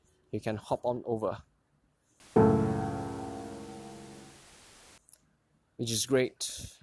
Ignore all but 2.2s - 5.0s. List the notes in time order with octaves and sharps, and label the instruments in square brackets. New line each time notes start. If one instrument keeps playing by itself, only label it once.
[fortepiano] C#2 F#2 A2 [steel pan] A4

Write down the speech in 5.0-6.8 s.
which is great.